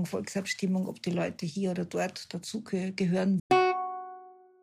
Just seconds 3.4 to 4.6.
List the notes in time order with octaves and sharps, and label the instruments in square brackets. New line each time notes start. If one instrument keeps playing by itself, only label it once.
[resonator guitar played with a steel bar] F#4